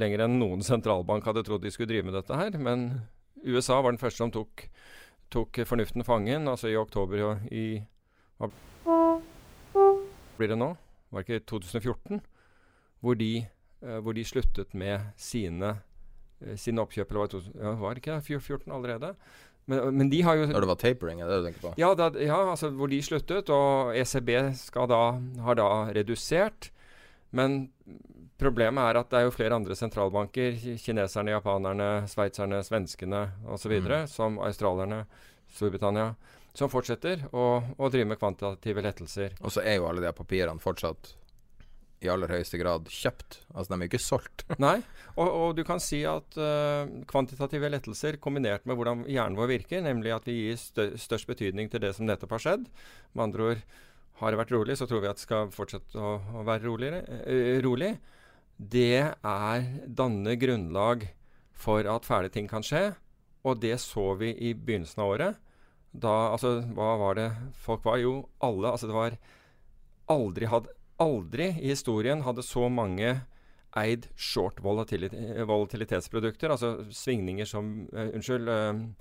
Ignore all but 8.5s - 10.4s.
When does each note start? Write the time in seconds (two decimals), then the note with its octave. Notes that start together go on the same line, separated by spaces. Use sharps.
8.87 E4
9.75 G4